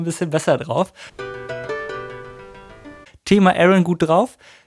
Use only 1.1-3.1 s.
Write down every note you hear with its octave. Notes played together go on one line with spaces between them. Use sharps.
B2 G4 B4
B2
B2 B4 E5
G3
A4 D5
G3
B2 G4 B4
B2
B2
G3
G3
A2
D4